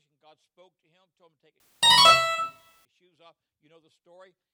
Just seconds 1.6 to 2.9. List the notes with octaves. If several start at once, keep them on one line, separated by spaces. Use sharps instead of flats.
A#5
B5
C#6
E5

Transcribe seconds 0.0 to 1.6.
and God spoke to him, told him to take